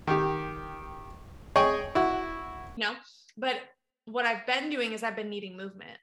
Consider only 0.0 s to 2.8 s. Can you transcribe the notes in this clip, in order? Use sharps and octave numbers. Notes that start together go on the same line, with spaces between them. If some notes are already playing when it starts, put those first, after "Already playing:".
D#3 G4
G#4 C#5 D#5 G5 G#5 C#6
E4 F#4